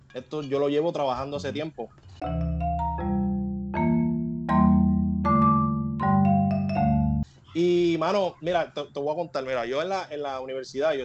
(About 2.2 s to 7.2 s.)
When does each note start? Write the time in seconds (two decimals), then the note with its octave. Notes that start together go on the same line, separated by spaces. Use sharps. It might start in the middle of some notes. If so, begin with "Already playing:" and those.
2.22 D2 C3 E3 E5
2.41 E5
2.60 F5
2.79 A#5
2.98 F2 C3 G3
3.74 F2 E3 A#3
4.49 E2 E3 G3 A#3 C6
5.25 F2 D3 A3 D6
5.42 D6
6.00 G2 D3 G3 C6
6.25 F5
6.51 E5
6.69 E5
6.75 D2 D3 A3 F5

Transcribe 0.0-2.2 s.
esto yo lo llevo trabajando hace tiempo.